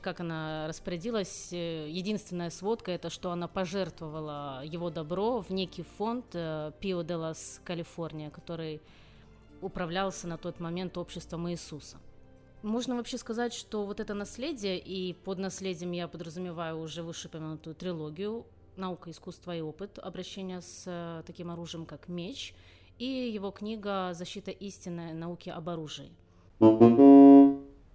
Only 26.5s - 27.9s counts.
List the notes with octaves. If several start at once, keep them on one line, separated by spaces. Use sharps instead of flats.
A2
A#2
C#3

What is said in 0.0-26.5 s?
и как она распорядилась? Э, единственная сводка это, что она пожертвовала его добро в некий фонд Пио де лас Калифорния, который управлялся на тот момент обществом Иисуса. Можно вообще сказать, что вот это наследие, и под наследием я подразумеваю уже вышеупомянутую трилогию «Наука, искусство и опыт. Обращение с э, таким оружием, как меч», и его книга «Защита истины науки об оружии».